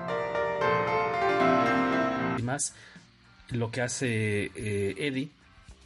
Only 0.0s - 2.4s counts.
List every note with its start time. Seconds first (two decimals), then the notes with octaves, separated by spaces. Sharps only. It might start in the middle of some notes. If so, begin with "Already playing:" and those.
Already playing: C2 A#2 F3 C5 E5
0.08 A#4 D5
0.35 A#4 D5
0.61 C2 A#2 F3 A4 C5
0.87 F4 A4
1.14 F4
1.21 G4
1.29 D4 F4
1.39 C2 A#2 F3 C4 E4
1.60 A#3
1.66 C4
1.92 C4 E4
2.19 A#2 F3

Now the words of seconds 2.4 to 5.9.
y más. Lo que hace eh, Eddie,